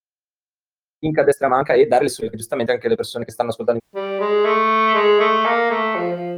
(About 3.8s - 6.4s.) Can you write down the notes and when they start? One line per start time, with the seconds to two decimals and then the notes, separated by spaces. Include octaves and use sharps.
3.95 G3
4.20 G#3
4.45 A3
4.95 G#3
5.20 A3
5.45 A#3
5.70 A3
5.96 F3
6.12 F3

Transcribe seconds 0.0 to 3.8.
link a destra manca e dare le sue, giustamente anche le persone che stanno ascoltando